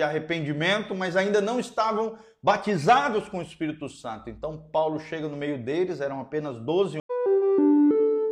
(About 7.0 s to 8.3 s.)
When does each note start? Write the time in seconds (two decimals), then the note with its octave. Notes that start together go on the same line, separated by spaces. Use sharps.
7.09 B4
7.26 G4
7.42 G4
7.58 D4
7.91 A4